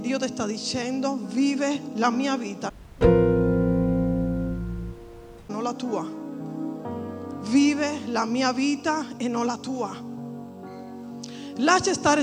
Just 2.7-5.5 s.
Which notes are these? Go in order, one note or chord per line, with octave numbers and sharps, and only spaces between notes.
A1 F3 C4 F4 A#4 B4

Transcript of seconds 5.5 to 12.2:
non la tua. Vive la mia vita e non la tua Lascia stare